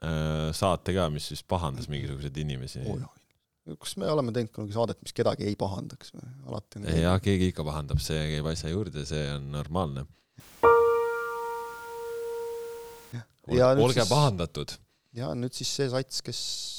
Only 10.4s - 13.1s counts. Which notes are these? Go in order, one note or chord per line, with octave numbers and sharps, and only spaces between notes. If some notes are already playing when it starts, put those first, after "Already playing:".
A#4 D6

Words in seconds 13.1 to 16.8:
Olge siis- pahandatud. ja nüüd siis see sats, kes